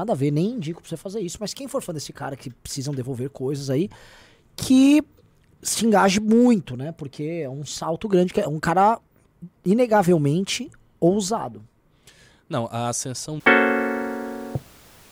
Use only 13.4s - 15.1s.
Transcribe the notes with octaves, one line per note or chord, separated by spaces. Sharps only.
A#3 C#4 F#4 A4 C5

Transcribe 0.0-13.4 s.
nada a ver, nem indico pra você fazer isso, mas quem for fã desse cara que precisam devolver coisas aí, que se engaje muito, né? Porque é um salto grande, é um cara inegavelmente ousado. Não, a ascensão